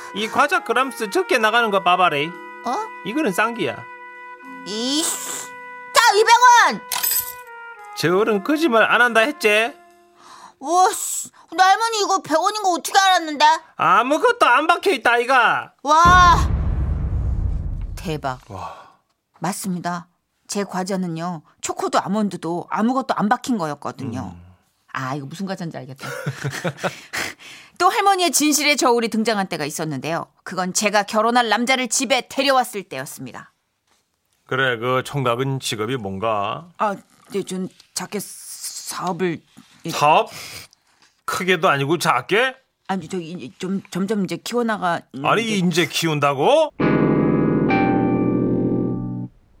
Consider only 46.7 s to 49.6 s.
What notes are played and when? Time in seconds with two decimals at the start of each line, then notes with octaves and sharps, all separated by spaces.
46.80 F1 D3 E3 G#3
47.67 B1 D4 G5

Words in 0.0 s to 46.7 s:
이 과자 그람수 적게 나가는 거 봐봐래. 어? 이거는 싼 기야. 이씨. 자, 200원! 저울은 거짓말 안 한다 했지? 와, 씨. 근데 할머니 이거 100원인 거 어떻게 알았는데? 아무것도 안 박혀 있다 이가. 와. 대박. 와, 맞습니다. 제 과자는요, 초코도 아몬드도 아무것도 안 박힌 거였거든요. 아, 이거 무슨 과자인지 알겠다. 또 할머니의 진실의 저울이 등장한 때가 있었는데요. 그건 제가 결혼할 남자를 집에 데려왔을 때였습니다. 그래 그 총각은 직업이 뭔가? 아, 네, 전 작게 사업을 예, 사업? 크게도 아니고 작게? 아니 저 이- 좀 점점 이제 키워나가 아니 이제 키운다고?